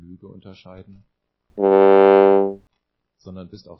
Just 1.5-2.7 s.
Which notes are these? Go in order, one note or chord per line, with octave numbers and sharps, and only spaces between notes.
G2